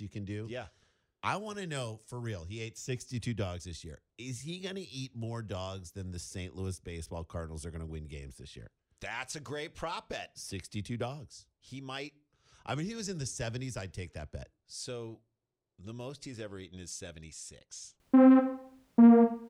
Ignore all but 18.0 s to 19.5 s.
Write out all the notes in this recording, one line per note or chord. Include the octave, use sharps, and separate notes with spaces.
C4
A#3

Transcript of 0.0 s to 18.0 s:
you can do. Yeah, I want to know for real. He ate 62 dogs this year. Is he going to eat more dogs than the St. Louis Baseball Cardinals are going to win games this year? that's a great prop bet. 62 dogs. He might. I mean, he was in the 70s. I'd take that bet. So The most he's ever eaten is 76.